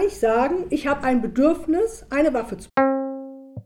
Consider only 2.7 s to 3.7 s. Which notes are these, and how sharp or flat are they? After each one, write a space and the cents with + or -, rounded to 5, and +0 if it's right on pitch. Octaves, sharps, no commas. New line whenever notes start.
C4 +45